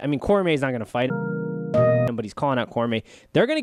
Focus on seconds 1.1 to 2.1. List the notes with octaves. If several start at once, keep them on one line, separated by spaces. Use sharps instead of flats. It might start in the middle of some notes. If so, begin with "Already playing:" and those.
Already playing: C#3 E3 G3 A#3 A#4
B2 A#3 D#5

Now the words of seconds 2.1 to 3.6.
him, but he's calling out Cormier. They're going to